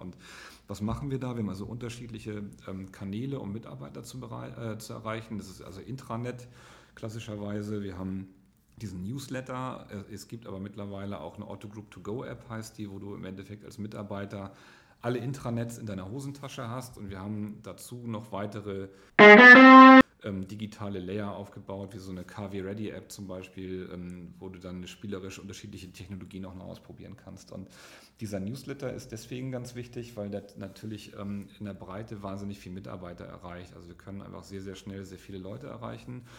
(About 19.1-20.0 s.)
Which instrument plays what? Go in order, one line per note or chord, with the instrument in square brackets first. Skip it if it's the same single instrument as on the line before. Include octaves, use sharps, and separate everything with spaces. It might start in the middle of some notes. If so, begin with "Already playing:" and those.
[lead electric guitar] G#3
B3
C4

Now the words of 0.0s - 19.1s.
Und was machen wir da? Wir haben also unterschiedliche ähm, Kanäle, um Mitarbeiter zu, äh, zu erreichen. Das ist also Intranet klassischerweise. Wir haben diesen Newsletter. Es gibt aber mittlerweile auch eine Otto Group To Go App, heißt die, wo du im Endeffekt als Mitarbeiter alle Intranets in deiner Hosentasche hast. Und wir haben dazu noch weitere